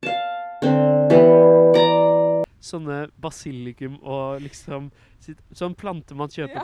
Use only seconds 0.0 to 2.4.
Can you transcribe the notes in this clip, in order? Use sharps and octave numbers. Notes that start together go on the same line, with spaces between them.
F5 A5
D3 C4
E3 G3 B3 B4
D5 A#5